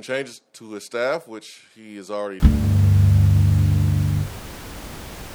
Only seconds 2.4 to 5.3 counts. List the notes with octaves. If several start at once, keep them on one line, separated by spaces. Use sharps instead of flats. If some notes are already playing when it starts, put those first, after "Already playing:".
D2 G2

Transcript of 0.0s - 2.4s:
changes to his staff, which he has already